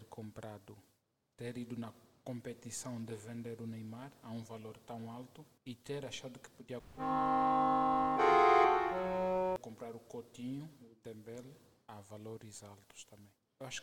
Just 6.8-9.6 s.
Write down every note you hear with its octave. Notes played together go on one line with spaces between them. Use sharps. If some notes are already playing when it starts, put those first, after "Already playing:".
D#3 C4
F4 F#4 G#4 A4 F#5 G5
F#3